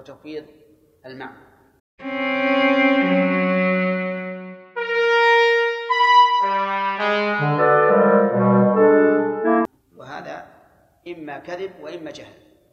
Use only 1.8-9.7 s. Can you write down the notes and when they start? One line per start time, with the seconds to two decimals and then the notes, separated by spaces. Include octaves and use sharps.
2.04 C4 C#4
3.08 F#3
4.78 A#4
5.90 B5
6.42 G3
6.98 G#3
7.40 D3
7.58 F#4 A4 B4 D5
7.90 F3 G3 G#3 A#4
8.32 B2 G3
8.75 G#3 D4 A4
9.44 A3 A#3 E4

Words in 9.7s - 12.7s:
وهذا إما كذب وإما جهل.